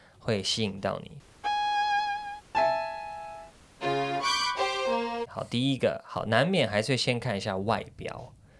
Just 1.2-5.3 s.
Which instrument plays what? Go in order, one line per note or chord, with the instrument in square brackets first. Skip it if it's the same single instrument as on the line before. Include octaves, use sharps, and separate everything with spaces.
[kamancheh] G#5
[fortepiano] E5 G#5 A5
[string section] C#3 F4
B5 C#6 D6 F#6 G6
G4 C5
A#3